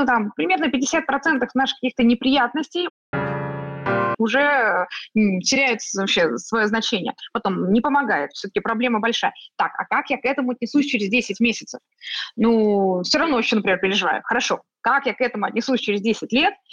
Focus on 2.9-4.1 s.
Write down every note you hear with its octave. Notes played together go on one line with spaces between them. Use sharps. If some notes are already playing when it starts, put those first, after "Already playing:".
F2 C#3 G3
A#2 G3 C4 G4